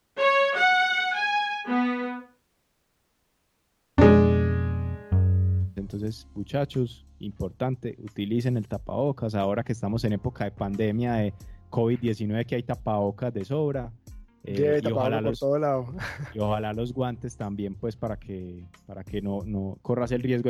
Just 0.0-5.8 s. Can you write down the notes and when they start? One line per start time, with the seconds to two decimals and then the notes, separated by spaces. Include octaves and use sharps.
0.17 C#5
0.56 F#5
1.16 G#5
1.67 B3
3.98 F2 B2 G#3 D4
5.12 F#2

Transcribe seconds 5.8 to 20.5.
Entonces, muchachos, importante, utilicen el tapabocas. Ahora que estamos en época de pandemia de COVID-19, que hay tapabocas de sobra. Eh, y, ojalá los, y ojalá los guantes también, pues para que, para que no, no corras el riesgo